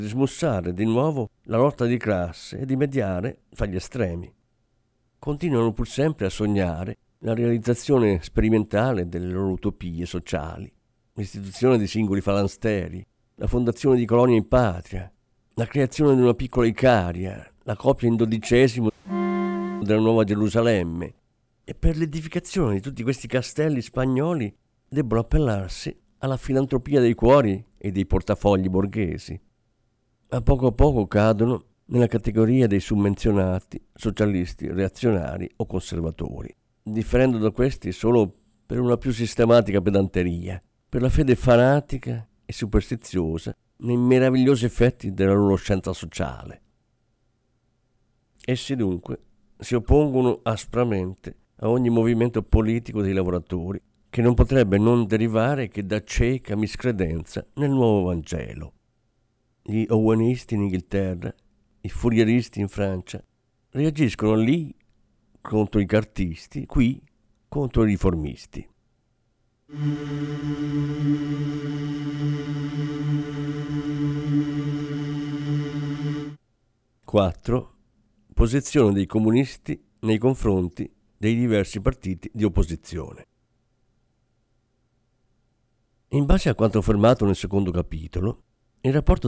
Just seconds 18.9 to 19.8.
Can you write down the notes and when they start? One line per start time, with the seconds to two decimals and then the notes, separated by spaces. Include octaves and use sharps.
19.07 G3 F4